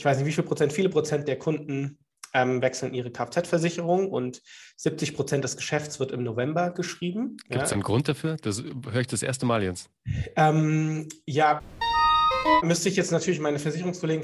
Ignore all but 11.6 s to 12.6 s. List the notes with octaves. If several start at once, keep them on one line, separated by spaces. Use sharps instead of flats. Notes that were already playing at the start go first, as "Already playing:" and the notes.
A#5
D#6
C5
D#4 B5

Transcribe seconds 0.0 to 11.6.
weiß nicht wie viel Prozent, viele Prozent der Kunden ähm, wechseln ihre Kfz-Versicherung und 70 Prozent des Geschäfts wird im November geschrieben. Gibt es ja. einen Grund dafür? Das höre ich das erste Mal jetzt. Ähm, ja,